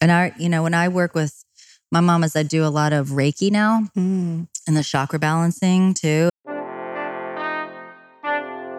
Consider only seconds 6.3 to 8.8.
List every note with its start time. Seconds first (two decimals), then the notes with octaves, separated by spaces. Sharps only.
6.46 C3 F3 A3 D4
6.91 D4
7.35 D#4
8.23 F2 C3 F3 D4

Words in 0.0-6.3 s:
And I, you know, when I work with my mamas, I do a lot of Reiki now Mm. and the chakra balancing too.